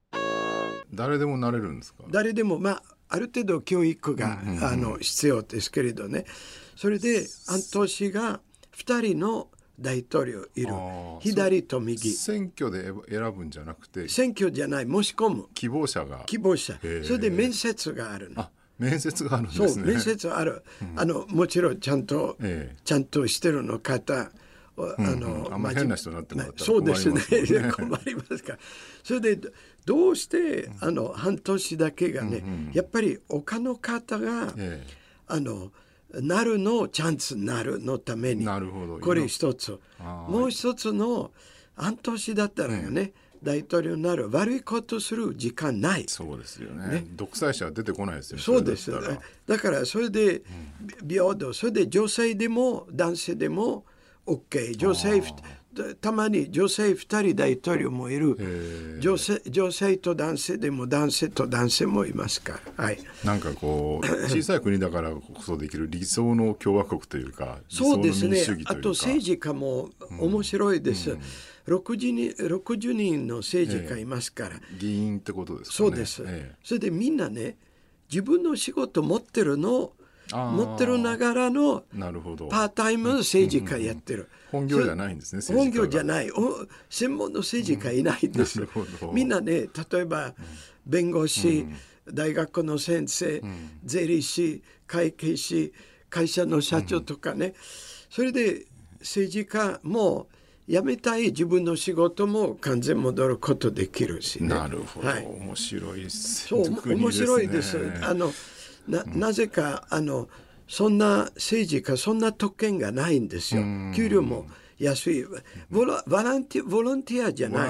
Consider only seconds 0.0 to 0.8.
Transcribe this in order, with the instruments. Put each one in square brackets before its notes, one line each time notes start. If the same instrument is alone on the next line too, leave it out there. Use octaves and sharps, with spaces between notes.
[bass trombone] A1 [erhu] C#5